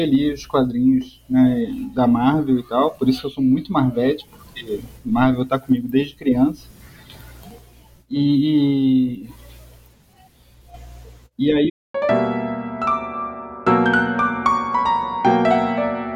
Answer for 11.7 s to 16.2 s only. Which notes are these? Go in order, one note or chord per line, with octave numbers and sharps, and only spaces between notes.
C#5
D5
B2 G3 A#3 E5
E6
D6
B2 F#3 A#3 E6
G6
F#6
D6
C#6
B5
A#5
B2 F#3 A#3 G5
E5
F#5
D5